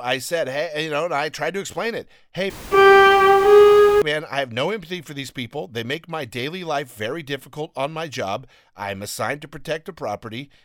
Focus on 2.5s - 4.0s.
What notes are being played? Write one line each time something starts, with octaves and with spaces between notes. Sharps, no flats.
G4
G#4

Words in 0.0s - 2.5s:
I said, hey, you know, and I tried to explain it. Hey,